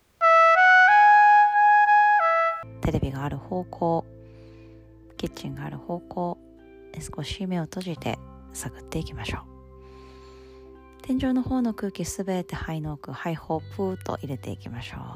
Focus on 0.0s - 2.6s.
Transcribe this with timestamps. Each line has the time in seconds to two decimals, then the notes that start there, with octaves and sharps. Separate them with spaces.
0.22 E5
0.56 F#5
0.88 G#5
1.55 G#5
1.87 G#5
2.20 E5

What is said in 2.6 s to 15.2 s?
テレビがある方向キッチンがある方向少し目を閉じて探っていきましょう。天井の方の空気すべて肺の奥肺胞プーと入れていきましょ